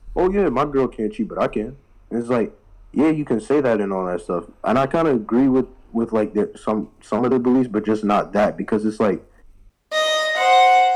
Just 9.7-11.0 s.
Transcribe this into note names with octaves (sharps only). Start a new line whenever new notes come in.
D#5
C5 F#5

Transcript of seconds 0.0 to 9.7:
"Oh yeah, my girl can't cheat, but I can." And it's like, yeah, you can say that and all that stuff, and I kind of agree with with like the, some some of the beliefs, but just not that because it's like